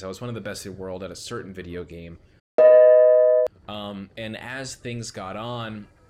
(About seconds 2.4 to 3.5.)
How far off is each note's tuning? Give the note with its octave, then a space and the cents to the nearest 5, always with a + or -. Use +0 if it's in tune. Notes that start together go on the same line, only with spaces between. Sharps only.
B4 +25 D#5 +0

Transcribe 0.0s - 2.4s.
I was one of the best in the world at a certain video game.